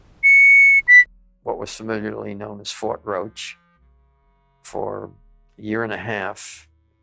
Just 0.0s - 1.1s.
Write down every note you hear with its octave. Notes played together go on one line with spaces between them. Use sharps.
C#7
B6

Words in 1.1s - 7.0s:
what was familiarly known as Fort Roach for a year and a half.